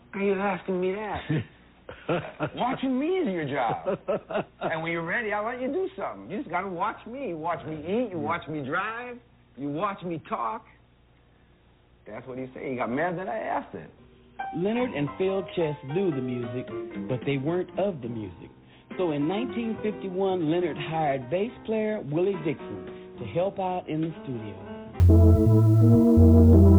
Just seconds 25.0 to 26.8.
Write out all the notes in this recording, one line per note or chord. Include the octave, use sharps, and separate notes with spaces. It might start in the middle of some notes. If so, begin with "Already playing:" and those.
Already playing: F2
A3 E4
A2
A#3
F2
G3 E4